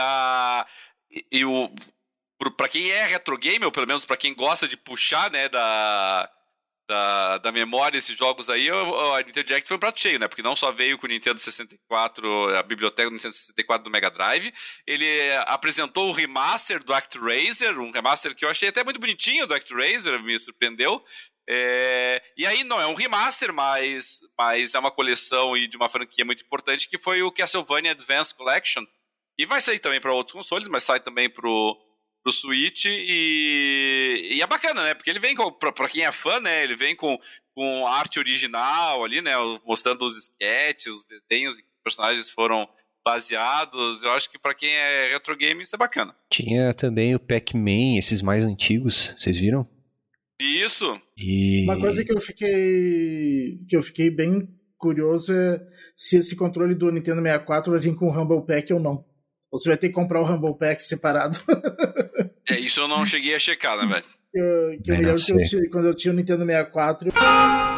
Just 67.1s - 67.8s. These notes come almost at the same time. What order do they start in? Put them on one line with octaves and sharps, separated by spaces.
A#4 C4 G#4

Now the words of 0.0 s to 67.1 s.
a. E, o. Pra quem é retro game, ou pelo menos pra quem gosta de puxar, né, da. Da, da memória esses jogos aí, o- a Nintendo Direct foi um prato cheio, né? Porque não só veio com o Nintendo 64, a biblioteca do Nintendo 64 do Mega Drive, ele apresentou o remaster do ActRaiser, um remaster que eu achei até muito bonitinho do ActRaiser, me surpreendeu. É, e aí não é um remaster, mas, mas é uma coleção e de uma franquia muito importante que foi o Castlevania Advance Collection. E vai sair também para outros consoles, mas sai também pro, pro Switch e, e é bacana, né? Porque ele vem com, pra, pra quem é fã, né? Ele vem com, com arte original ali, né? Mostrando os sketches, os desenhos em que os personagens foram baseados. Eu acho que para quem é retro game isso é bacana. Tinha também o Pac-Man, esses mais antigos, vocês viram? Isso. E Uma coisa que eu fiquei que eu fiquei bem curioso é se esse controle do Nintendo 64 vai vir com o Rumble Pack ou não. Ou você vai ter que comprar o Rumble Pack separado. É, isso eu não cheguei a checar, né, velho? Eu, que eu me lembro que eu tinha, quando eu tinha o Nintendo 64,